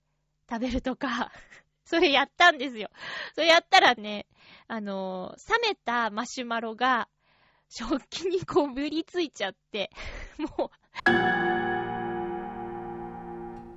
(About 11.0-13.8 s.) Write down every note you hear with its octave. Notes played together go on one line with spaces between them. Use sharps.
A#2 F3 G3 F#5 G#6 A6